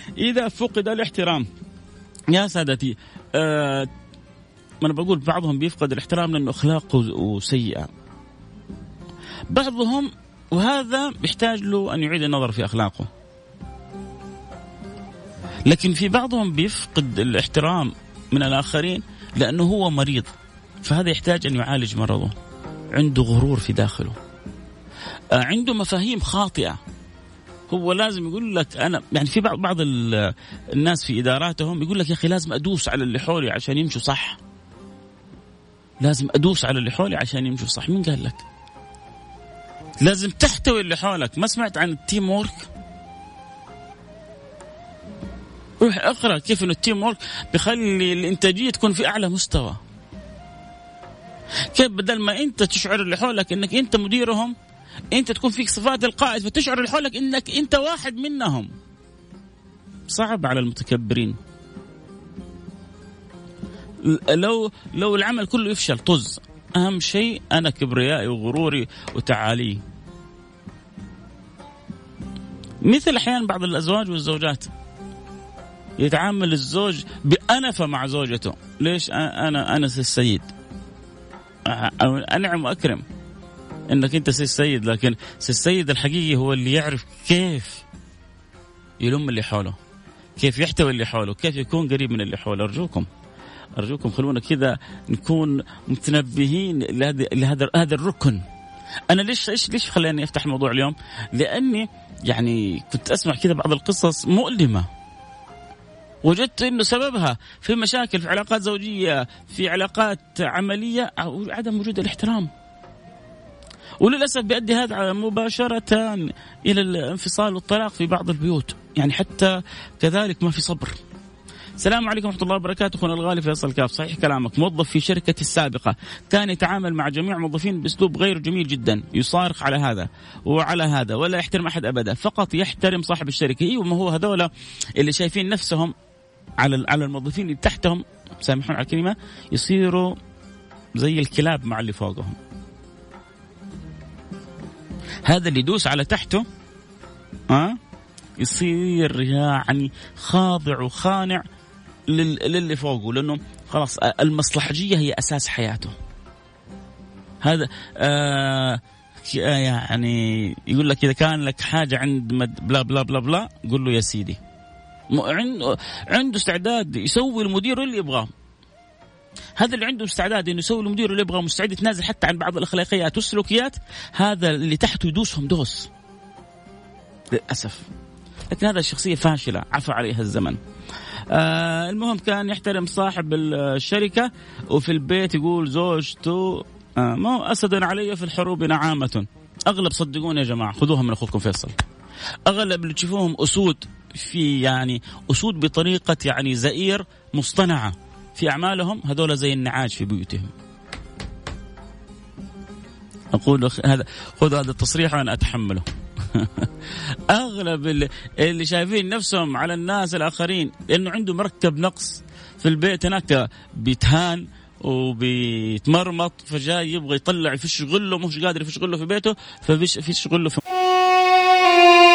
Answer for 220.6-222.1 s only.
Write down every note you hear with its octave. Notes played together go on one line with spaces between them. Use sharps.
F#4
F4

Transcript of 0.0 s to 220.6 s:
إذا فقد الاحترام. يا سادتي آه ما أنا بقول بعضهم بيفقد الاحترام لأنه أخلاقه سيئة. بعضهم وهذا يحتاج له أن يعيد النظر في أخلاقه. لكن في بعضهم بيفقد الاحترام من الآخرين لأنه هو مريض. فهذا يحتاج أن يعالج مرضه. عنده غرور في داخله. آه، عنده مفاهيم خاطئة. هو لازم يقول لك أنا يعني في بعض بعض الناس في إداراتهم يقول لك يا أخي لازم أدوس على اللي حولي عشان يمشوا صح. لازم أدوس على اللي حولي عشان يمشوا صح. مين قال لك؟ لازم تحتوي اللي حولك. ما سمعت عن ال teamwork؟ روح اقرأ كيف إنه ال teamwork بيخلي الإنتاجية تكون في أعلى مستوى. كيف بدل ما أنت تشعر اللي حولك إنك أنت مديرهم أنت تكون فيك صفات القائد فتشعر اللي حولك إنك أنت واحد منهم. صعب على المتكبرين. لو لو العمل كله يفشل طز. أهم شيء أنا كبريائي وغروري وتعالي. مثل أحيانا بعض الأزواج والزوجات. يتعامل الزوج بأنفة مع زوجته. ليش أنا سي السيد. أنعم وأكرم. إنك أنت سي السيد لكن سي السيد الحقيقي هو اللي يعرف كيف يلم اللي حوله. كيف يحتوي اللي حوله. كيف يكون قريب من اللي حوله. أرجوكم. أرجوكم خلونا كذا نكون متنبهين لهذا لهذا هذا الركن. أنا ليش إيش ليش خلاني أفتح الموضوع اليوم؟ لأني يعني كنت أسمع كذا بعض القصص مؤلمة. وجدت إنه سببها في مشاكل في علاقات زوجية في علاقات عملية عدم وجود الاحترام. وللأسف بيؤدي هذا مباشرة إلى الانفصال والطلاق في بعض البيوت. يعني حتى كذلك ما في صبر. السلام عليكم ورحمة الله وبركاته. أخونا الغالي فيصل كاف. صحيح كلامك. موظف في شركتي السابقة. كان يتعامل مع جميع الموظفين بأسلوب غير جميل جدا. يصارخ على هذا وعلى هذا ولا يحترم أحد أبدا. فقط يحترم صاحب الشركة. أيوة ما هو هذولا اللي شايفين نفسهم على على الموظفين اللي تحتهم سامحون على الكلمة يصيروا زي الكلاب مع اللي فوقهم. هذا اللي يدوس على تحته ها؟ أه؟ يصير يعني خاضع وخانع للي فوقه لأنه خلاص المصلحجية هي أساس حياته. هذا آه يعني يقول لك إذا كان لك حاجة عند بلا بلا بلا بلا قول له يا سيدي. عنده عنده استعداد يسوي المدير اللي يبغاه. هذا اللي عنده استعداد إنه يسوي المدير اللي يبغاه مستعد يتنازل حتى عن بعض الأخلاقيات والسلوكيات هذا اللي تحته يدوسهم دوس. للأسف. لكن هذا الشخصيه فاشلة عفى عليها الزمن. آه المهم كان يحترم صاحب الشركة وفي البيت يقول زوجته آه ما أسد علي في الحروب نعامة. أغلب صدقوني يا جماعة خذوها من أخوكم فيصل. أغلب اللي تشوفوهم أسود في يعني أسود بطريقة يعني زئير مصطنعة. في أعمالهم هذول زي النعاج في بيوتهم. أقول هذا خذ هذا التصريح وأنا أتحمله. اغلب اللي, شايفين نفسهم على الناس الآخرين لأنه عنده مركب نقص في البيت هناك بيتهان وبيتمرمط فجاي يبغى يطلع يفش غله مش قادر يفش غله في بيته فيفش غله في